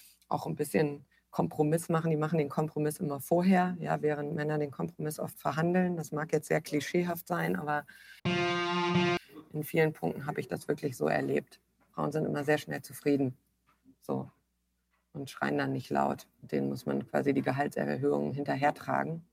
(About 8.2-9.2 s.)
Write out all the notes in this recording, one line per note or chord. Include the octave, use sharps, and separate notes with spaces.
F3
F3